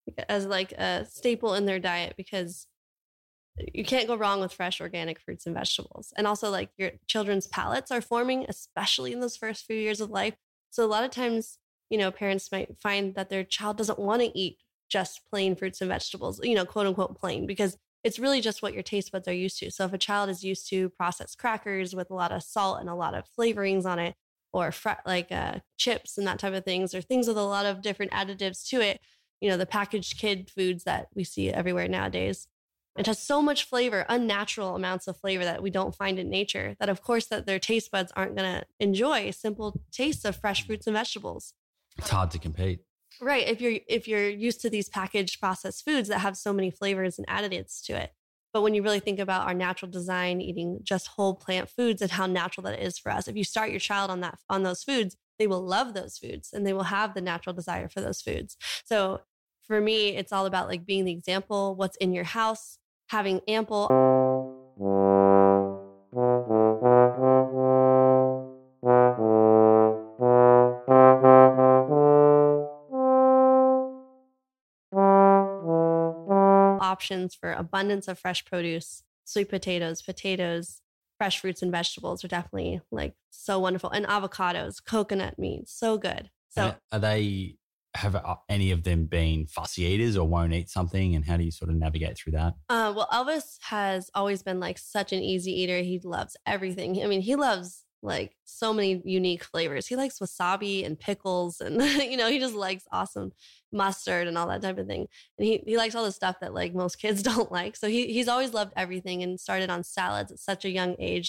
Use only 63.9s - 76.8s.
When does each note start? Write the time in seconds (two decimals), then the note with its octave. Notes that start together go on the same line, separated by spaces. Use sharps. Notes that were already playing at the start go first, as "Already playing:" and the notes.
Already playing: C3
64.79 G2
66.15 B2
66.48 A2
66.82 B2
67.17 C3
67.50 C3
68.85 B2
69.19 A2
70.21 B2
70.88 C3
71.22 C3
71.56 C3
71.90 D3
72.91 C4
74.94 G3
75.62 E3
76.29 G3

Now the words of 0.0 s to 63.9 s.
as like a staple in their diet because you can't go wrong with fresh organic fruits and vegetables. And also, like your children's palates are forming, especially in those first few years of life. So, a lot of times, you know, parents might find that their child doesn't want to eat just plain fruits and vegetables, you know, quote unquote plain, because it's really just what your taste buds are used to. So if a child is used to processed crackers with a lot of salt and a lot of flavorings on it, or fr- like uh, chips and that type of things, or things with a lot of different additives to it, you know, the packaged kid foods that we see everywhere nowadays. It has so much flavor, unnatural amounts of flavor that we don't find in nature. That of course that their taste buds aren't going to enjoy simple tastes of fresh fruits and vegetables. It's hard to compete. Right. If you're if you're used to these packaged processed foods that have so many flavors and additives to it. But when you really think about our natural design, eating just whole plant foods and how natural that is for us, if you start your child on that on those foods, they will love those foods and they will have the natural desire for those foods. So for me, it's all about like being the example, what's in your house, having ample